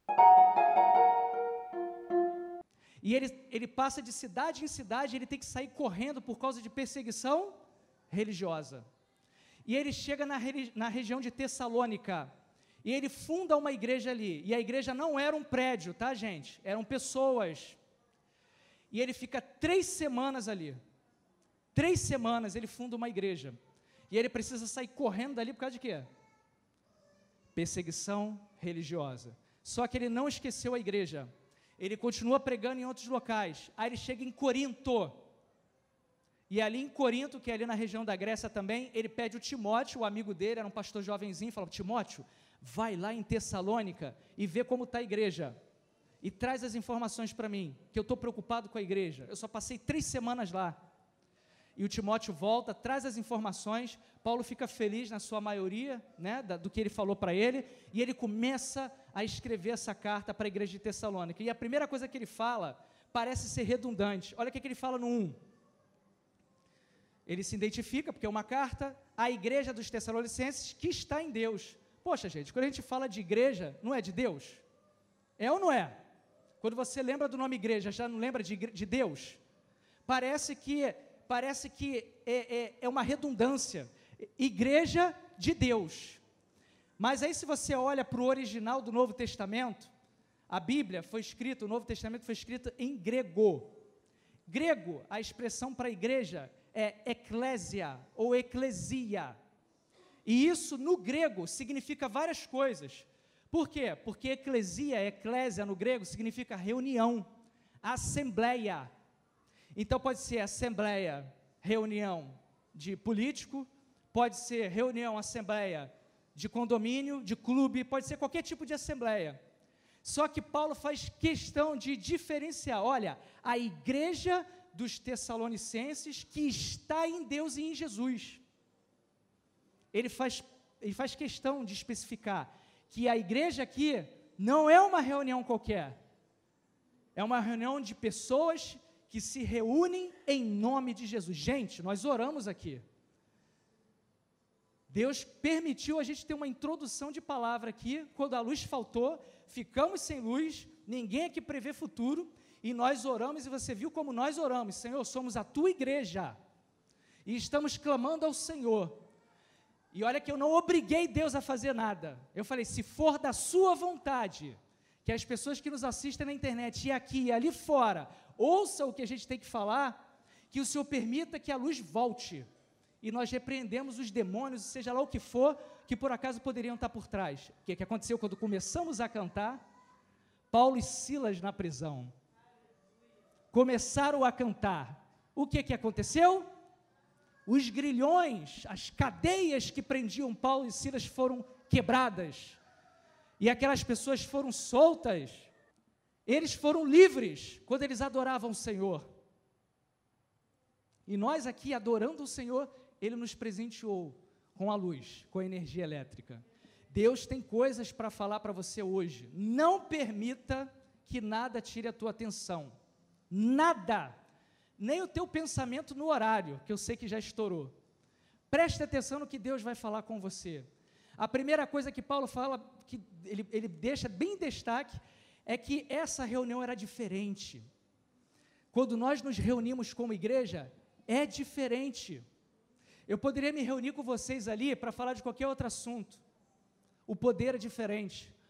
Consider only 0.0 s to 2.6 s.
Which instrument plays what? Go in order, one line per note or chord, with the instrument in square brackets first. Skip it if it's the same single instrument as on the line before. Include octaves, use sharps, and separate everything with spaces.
[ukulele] G#5
G#4 F#5 A#5
F#5 A#5
G#4 F5 G#5
F#5 A#5
A#4 F#5 A#5
A#4
F4
F4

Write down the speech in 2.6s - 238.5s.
E ele, ele passa de cidade em cidade, ele tem que sair correndo por causa de perseguição religiosa. E ele chega na, na região de Tessalônica, e ele funda uma igreja ali. E a igreja não era um prédio, tá, gente? Eram pessoas. E ele fica três semanas ali. Três semanas ele funda uma igreja. E ele precisa sair correndo dali por causa de quê? Perseguição religiosa. Só que ele não esqueceu a igreja. Ele continua pregando em outros locais. Aí ele chega em Corinto. E ali em Corinto, que é ali na região da Grécia também, ele pede o Timóteo, o amigo dele, era um pastor jovenzinho, falou: Timóteo, vai lá em Tessalônica e vê como está a igreja. E traz as informações para mim, que eu estou preocupado com a igreja. Eu só passei três semanas lá. E o Timóteo volta, traz as informações. Paulo fica feliz na sua maioria, né, do que ele falou para ele, e ele começa a escrever essa carta para a igreja de Tessalônica. E a primeira coisa que ele fala parece ser redundante. Olha o que, que ele fala no 1. Ele se identifica, porque é uma carta à igreja dos Tessalonicenses que está em Deus. Poxa, gente, quando a gente fala de igreja, não é de Deus? É ou não é? Quando você lembra do nome igreja, já não lembra de, de Deus? Parece que, parece que é, é, é uma redundância. Igreja de Deus. Mas aí, se você olha para o original do Novo Testamento, a Bíblia foi escrita, o Novo Testamento foi escrito em grego. Grego, a expressão para igreja é eclésia ou eclesia. E isso no grego significa várias coisas. Por quê? Porque eclesia, eclésia no grego significa reunião, assembleia. Então pode ser assembleia, reunião de político, pode ser reunião, assembleia de condomínio, de clube, pode ser qualquer tipo de assembleia. Só que Paulo faz questão de diferenciar, olha, a igreja dos Tessalonicenses que está em Deus e em Jesus. Ele faz, ele faz questão de especificar que a igreja aqui não é uma reunião qualquer, é uma reunião de pessoas que se reúnem em nome de Jesus. Gente, nós oramos aqui. Deus permitiu a gente ter uma introdução de palavra aqui, quando a luz faltou, ficamos sem luz, ninguém aqui prevê futuro, e nós oramos, e você viu como nós oramos, Senhor, somos a tua igreja, e estamos clamando ao Senhor, e olha que eu não obriguei Deus a fazer nada. Eu falei: se for da sua vontade, que as pessoas que nos assistem na internet e aqui e ali fora ouçam o que a gente tem que falar, que o Senhor permita que a luz volte e nós repreendemos os demônios, seja lá o que for, que por acaso poderiam estar por trás. O que, que aconteceu quando começamos a cantar? Paulo e Silas na prisão. Começaram a cantar. O que, que aconteceu? os grilhões, as cadeias que prendiam Paulo e Silas foram quebradas, e aquelas pessoas foram soltas, eles foram livres quando eles adoravam o Senhor. E nós aqui adorando o Senhor, Ele nos presenteou com a luz, com a energia elétrica. Deus tem coisas para falar para você hoje. Não permita que nada tire a tua atenção. Nada nem o teu pensamento no horário, que eu sei que já estourou. Preste atenção no que Deus vai falar com você. A primeira coisa que Paulo fala, que ele, ele deixa bem em destaque, é que essa reunião era diferente. Quando nós nos reunimos como igreja, é diferente. Eu poderia me reunir com vocês ali para falar de qualquer outro assunto. O poder é diferente.